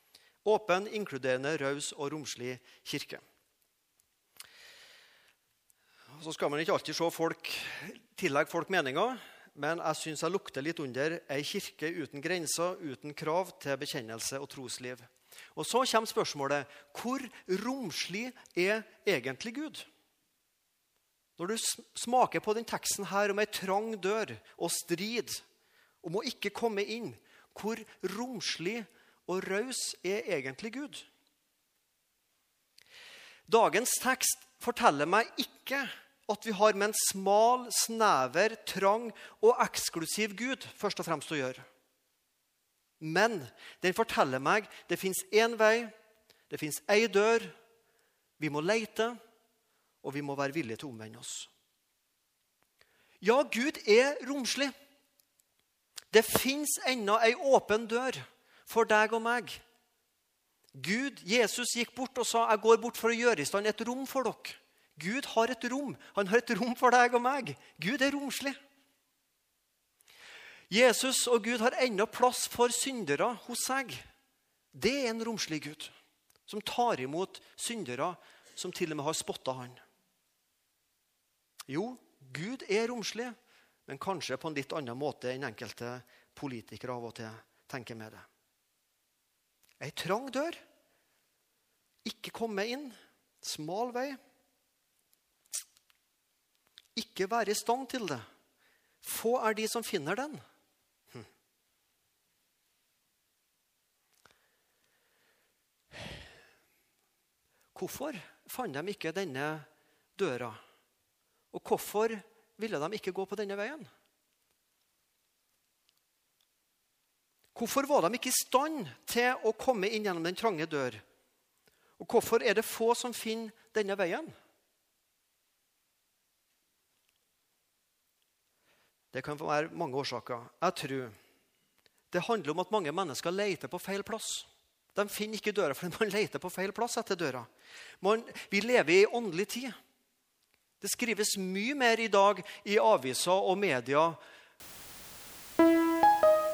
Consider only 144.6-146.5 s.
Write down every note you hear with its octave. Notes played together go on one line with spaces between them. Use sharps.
E4
G#5
D#5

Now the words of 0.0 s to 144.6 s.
Åpen, inkluderende, raus og romslig kirke. Så skal man ikke alltid se folk, tillegge folk meninger men jeg syns jeg lukter litt under ei kirke uten grenser, uten krav til bekjennelse og trosliv. Og Så kommer spørsmålet hvor romslig er egentlig Gud? Når du smaker på den teksten her om ei trang dør og strid, om å ikke komme inn, hvor romslig og raus er egentlig Gud? Dagens tekst forteller meg ikke at vi har med en smal, snever, trang og eksklusiv Gud først og fremst å gjøre. Men den forteller meg det fins én vei, det fins ei dør. Vi må leite, og vi må være villige til å omvende oss. Ja, Gud er romslig. Det fins ennå ei åpen dør for deg og meg. Gud, Jesus, gikk bort og sa, 'Jeg går bort for å gjøre i stand et rom for dere.' Gud har et rom. Han har et rom for deg og meg. Gud er romslig. Jesus og Gud har ennå plass for syndere hos seg. Det er en romslig Gud som tar imot syndere som til og med har spotta han. Jo, Gud er romslig, men kanskje på en litt annen måte enn enkelte politikere av og til tenker med det. Ei trang dør. Ikke komme inn. Smal vei ikke være i stand til det. Få er de som finner den. Hm. Hvorfor fant de ikke denne døra? Og hvorfor ville de ikke gå på denne veien? Hvorfor var de ikke i stand til å komme inn gjennom den trange dør? Og hvorfor er det få som finner denne veien? Det kan være mange årsaker. Jeg tror det handler om at mange mennesker leter på feil plass. De finner ikke døra fordi man leter på feil plass etter døra. Man, vi lever i åndelig tid. Det skrives mye mer i dag i aviser og media